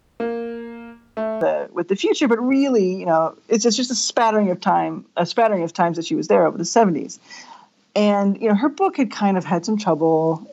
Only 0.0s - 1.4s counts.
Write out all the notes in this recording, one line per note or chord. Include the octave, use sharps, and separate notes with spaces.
A#3
A3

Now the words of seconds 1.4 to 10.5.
uh, with the future, but really, you know, it's just, just a spattering of time, a spattering of times that she was there over the 70s and you know her book had kind of had some trouble.